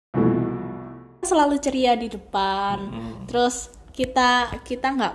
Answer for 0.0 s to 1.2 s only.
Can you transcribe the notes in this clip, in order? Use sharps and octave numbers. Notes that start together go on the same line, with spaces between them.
C2 F2 B2 E3 A3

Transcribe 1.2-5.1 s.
selalu ceria di depan. Terus kita kita nggak